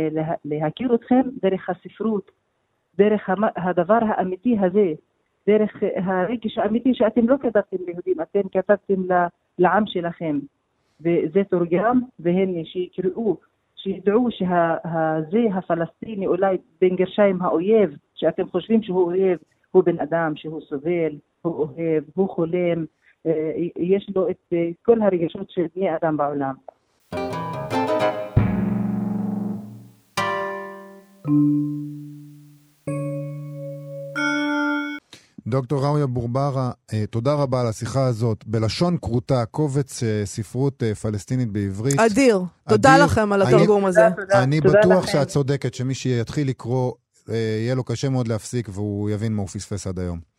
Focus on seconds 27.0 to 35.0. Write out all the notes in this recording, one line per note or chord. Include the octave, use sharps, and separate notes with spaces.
F2 G4
A#2 E3
C#2
A#2 A#3 C4 A4 G5 A5
B3 D#4 A4 B4
A#2 G3 D#4 G#4 C5 F#5
A#2 F#3 G#3 C#4
G3 F4 D5
D3 D4
D3 C#5
D4 F6 F#6 C#7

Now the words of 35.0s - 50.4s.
דוקטור ראויה בורברה, אה, תודה רבה על השיחה הזאת. בלשון כרותה, קובץ ספרות פלסטינית בעברית. אדיר. תודה אדיר. לכם על התרגום אני, הזה. תודה, תודה. אני תודה בטוח לכם. שאת צודקת, שמי שיתחיל לקרוא, יהיה לו קשה מאוד להפסיק והוא יבין מה הוא פספס עד היום.